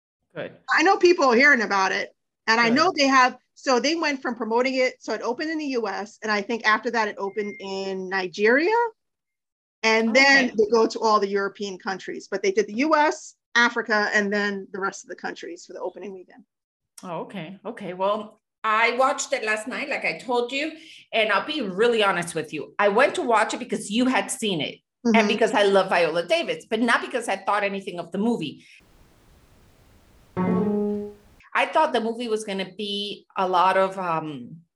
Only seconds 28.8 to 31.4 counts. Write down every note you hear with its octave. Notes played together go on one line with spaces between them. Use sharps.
F#3
A3
G#3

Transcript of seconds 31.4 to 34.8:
I thought the movie was going to be a lot of um,